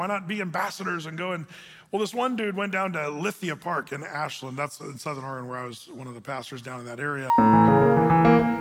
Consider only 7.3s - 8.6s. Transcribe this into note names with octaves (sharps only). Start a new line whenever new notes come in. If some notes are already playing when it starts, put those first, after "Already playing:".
Already playing: A#5
A2
E3
C#3
A#3
E3
E3
A#3
A#3